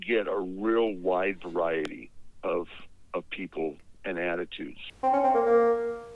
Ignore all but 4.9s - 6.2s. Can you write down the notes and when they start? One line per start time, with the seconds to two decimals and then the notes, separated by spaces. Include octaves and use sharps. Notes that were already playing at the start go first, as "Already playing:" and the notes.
5.03 C4
5.13 C#4
5.24 C4
5.34 A#3
5.46 A#3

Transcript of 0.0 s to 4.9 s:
get a real wide variety of of people and attitudes